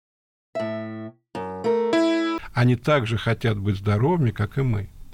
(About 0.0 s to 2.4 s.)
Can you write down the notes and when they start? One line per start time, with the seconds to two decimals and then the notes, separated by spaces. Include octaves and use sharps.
0.55 A2 E5
1.35 F#2
1.64 A3 A#4
1.93 C#4 E4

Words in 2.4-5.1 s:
Они также хотят быть здоровыми, как и мы.